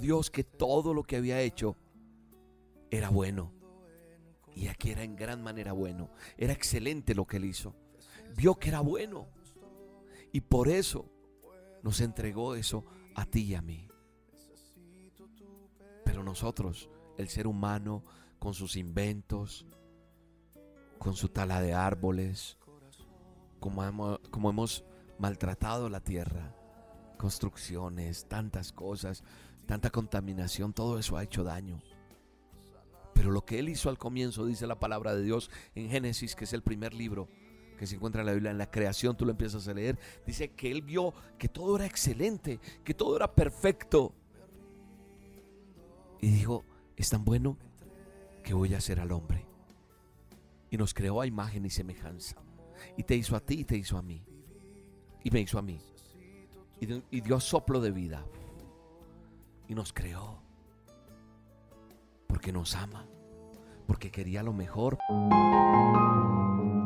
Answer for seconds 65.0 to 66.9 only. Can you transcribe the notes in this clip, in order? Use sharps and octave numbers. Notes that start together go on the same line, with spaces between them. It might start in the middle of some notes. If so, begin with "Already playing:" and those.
Already playing: G5
G#2
F3 G#5 C6
G#3 G5 A#5
A#2 G#5 C6
F3 C6 D#6
G2
G2
G#2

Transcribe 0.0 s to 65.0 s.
Dios que todo lo que había hecho era bueno y aquí era en gran manera bueno. Era excelente lo que él hizo. Vio que era bueno. Y por eso nos entregó eso a ti y a mí. Nosotros, el ser humano, con sus inventos, con su tala de árboles, como hemos, como hemos maltratado la tierra, construcciones, tantas cosas, tanta contaminación, todo eso ha hecho daño. Pero lo que él hizo al comienzo, dice la palabra de Dios en Génesis, que es el primer libro que se encuentra en la Biblia, en la creación, tú lo empiezas a leer, dice que él vio que todo era excelente, que todo era perfecto. Y dijo, es tan bueno que voy a hacer al hombre. Y nos creó a imagen y semejanza. Y te hizo a ti y te hizo a mí. Y me hizo a mí. Y, y dio soplo de vida. Y nos creó porque nos ama, porque quería lo mejor